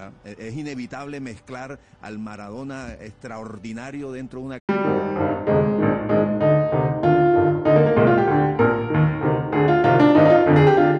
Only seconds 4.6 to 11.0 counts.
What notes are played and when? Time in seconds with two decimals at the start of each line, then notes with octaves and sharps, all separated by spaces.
4.69 G3
4.84 G#1 G#2 D#3
5.16 G#1 G2 D#3
5.47 G1 F2 C3 G#3
5.78 A#1 G#2 D#3
6.09 A#1 G#2 D#3 G#3
6.41 D2 D3 D#4
6.72 D2 C3 D#3
7.03 D#2 D3 F4
7.34 G1 G2 D#3
7.65 D2 D3 D#4
7.76 A#3
7.86 A#3
7.96 C2 A#2 G#3
8.07 F4
8.18 G4
8.27 D2 D3
8.59 A#1 A#2 A#4
8.90 D#2 D#3
9.21 D2 C3 D#3
9.52 D2 D3 G#4
9.68 F4
9.84 C2 C3 D#3 F4
10.00 D4
10.15 G#1 G2 D#3 D#4
10.25 D#4
10.30 F4
10.46 G1 F2 D3
10.56 G#4
10.67 G4
10.77 D3 F4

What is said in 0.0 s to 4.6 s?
¿ah? Es es inevitable mezclar al Maradona extraordinario dentro de una